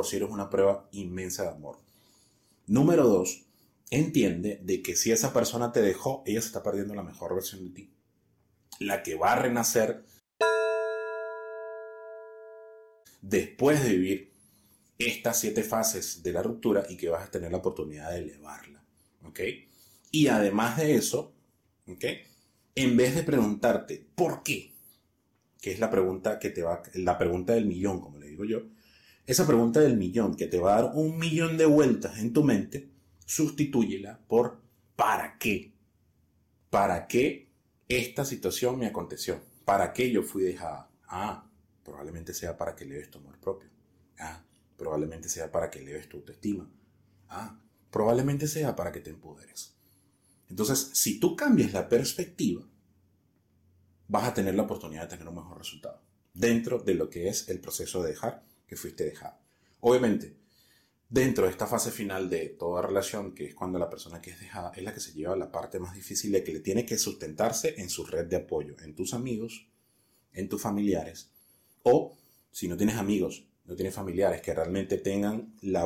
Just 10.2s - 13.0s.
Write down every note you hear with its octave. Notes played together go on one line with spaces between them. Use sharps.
A4 E5 B5 F6 G#6